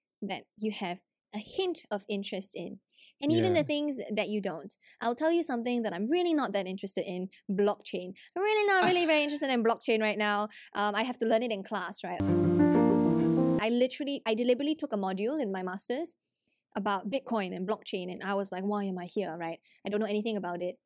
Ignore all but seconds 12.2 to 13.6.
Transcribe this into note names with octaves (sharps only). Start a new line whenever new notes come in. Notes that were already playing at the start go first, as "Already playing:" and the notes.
Already playing: G2
F3
F3
D4
A#3
A#3
E3
E3
C4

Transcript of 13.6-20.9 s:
I literally, I deliberately took a module in my master's about Bitcoin and blockchain. And I was like, why am I here, right? I don't know anything about it.